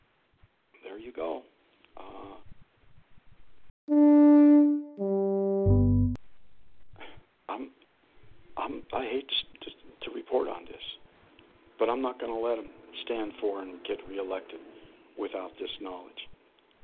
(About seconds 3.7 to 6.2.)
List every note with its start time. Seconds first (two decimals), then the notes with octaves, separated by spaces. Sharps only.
3.90 D4
5.00 G3
5.66 G1 B3